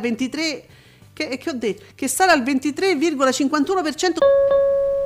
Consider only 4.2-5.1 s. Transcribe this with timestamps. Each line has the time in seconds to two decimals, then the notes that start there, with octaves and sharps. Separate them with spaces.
4.22 C#5
4.51 C#5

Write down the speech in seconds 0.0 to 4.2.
23 che, che ho detto che sale al 23,51%